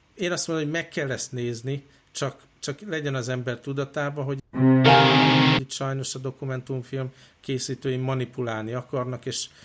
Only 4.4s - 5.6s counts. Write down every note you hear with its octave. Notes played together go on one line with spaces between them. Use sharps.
C3
D2 D#3 A#4 F5 G#5